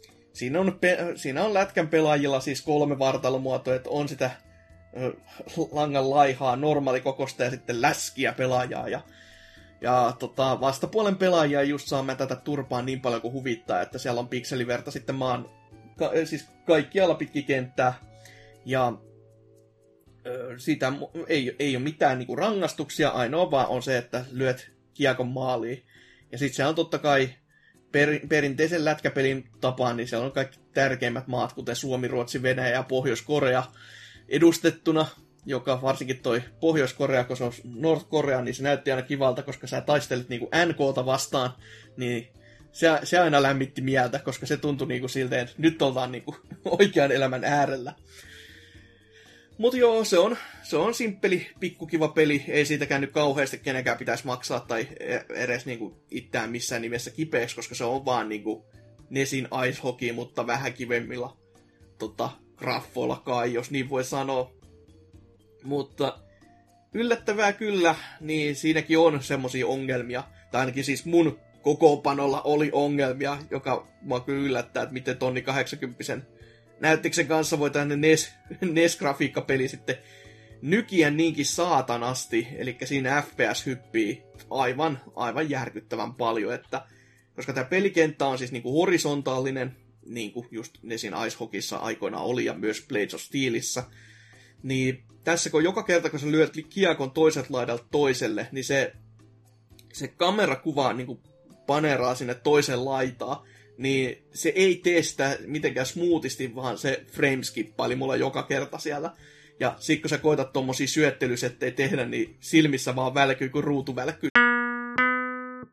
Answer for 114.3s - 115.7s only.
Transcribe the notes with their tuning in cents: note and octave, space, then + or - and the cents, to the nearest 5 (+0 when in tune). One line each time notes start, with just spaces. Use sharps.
B3 -45
B3 +35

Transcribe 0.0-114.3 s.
siinä on, pe- siinä on lätkän pelaajilla siis kolme vartalomuotoa, että on sitä langan laihaa, normaali kokosta ja sitten läskiä pelaajaa. Ja, ja tota, vastapuolen pelaajia just saa tätä turpaa niin paljon kuin huvittaa, että siellä on pikseliverta sitten maan, ka- siis kaikkialla pitki kenttää. Ja ö, siitä ei, ei ole mitään niinku rangaistuksia, ainoa vaan on se, että lyöt kiekon maaliin. Ja sitten se on totta kai per, perinteisen lätkäpelin tapaan, niin siellä on kaikki tärkeimmät maat, kuten Suomi, Ruotsi, Venäjä ja Pohjois-Korea edustettuna, joka varsinkin toi Pohjois-Korea, kun se on North-Korea, niin se näytti aina kivalta, koska sä taistelit niinku NKta vastaan, niin se, se aina lämmitti mieltä, koska se tuntui niinku siltä, että nyt ollaan niinku oikean elämän äärellä. Mutta joo, se on, se on simppeli, pikkukiva peli. Ei siitäkään nyt kauheasti kenenkään pitäisi maksaa tai e- edes niinku itseään missään nimessä kipeäksi, koska se on vaan niinku Nesin ice hockey, mutta vähän kivemmilla tota, graffoilla kai, jos niin voi sanoa. Mutta yllättävää kyllä, niin siinäkin on semmosia ongelmia. Tai ainakin siis mun kokoopanolla oli ongelmia, joka mua kyllä yllättää, että miten tonni 80 näyttiksen kanssa voi tänne NES, NES-grafiikkapeli sitten nykiä niinkin saatanasti, eli siinä FPS hyppii aivan, aivan järkyttävän paljon, että koska tämä pelikenttä on siis niinku horisontaalinen, niin kuin just Nesin Ice Hockeyssa aikoinaan oli ja myös Blades of Steelissa, niin tässä kun joka kerta kun sä lyöt kiekon toiset laidalta toiselle, niin se, se kamerakuva niin kuin paneraa sinne toisen laitaa, niin se ei tee sitä mitenkään smoothisti, vaan se frameskippaa, mulla joka kerta siellä. Ja sit kun sä koetat tommosia syöttelysettejä tehdä, niin silmissä vaan välkyy, kun ruutu välkkyy